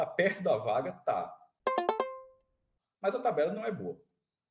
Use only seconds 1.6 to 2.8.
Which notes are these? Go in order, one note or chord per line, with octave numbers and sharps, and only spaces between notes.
C5
F4
A4
C5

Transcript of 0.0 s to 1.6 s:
perto da vaga, tá.